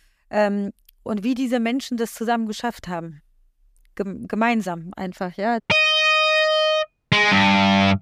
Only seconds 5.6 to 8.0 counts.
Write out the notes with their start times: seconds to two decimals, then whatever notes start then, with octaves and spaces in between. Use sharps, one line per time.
5.71 D#5
7.12 G#3
7.32 G2